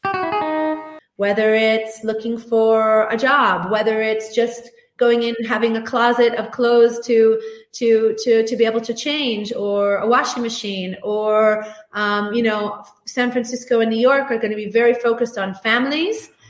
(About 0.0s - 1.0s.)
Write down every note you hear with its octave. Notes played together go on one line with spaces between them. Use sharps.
G4
F#4
E4
G#4
D#4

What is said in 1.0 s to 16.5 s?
whether it's looking for a job, whether it's just going in having a closet of clothes to to to to be able to change or a washing machine or um, you know san francisco and new york are going to be very focused on families